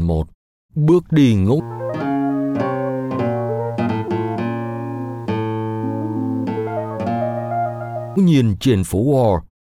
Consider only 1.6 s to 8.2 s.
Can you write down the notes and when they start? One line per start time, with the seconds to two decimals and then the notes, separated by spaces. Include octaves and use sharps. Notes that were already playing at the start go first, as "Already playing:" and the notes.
Already playing: A#2
1.70 A4
1.80 C5
1.89 D#3 D#5
2.00 C#3 F5
2.29 D#5
2.55 A#2
2.59 C3 C#5
2.89 C5
3.04 C5
3.11 A2
3.19 A#2 F#4
3.49 A4
3.59 A#4
3.78 A#2 D#5
3.89 A2 A#4
3.99 A4
4.08 A2 F4
4.38 A#2 C#4
4.98 C4
5.28 A2
5.83 C4
5.87 C#4
6.02 D#4
6.16 C4
6.47 A2 A#3
6.57 A4
6.67 F5
6.77 D#5
6.91 C#5
7.00 A2
7.06 A#2 F5
7.21 D#5
7.36 D#5
7.51 F5
7.66 D#5
7.81 F5
7.96 D#5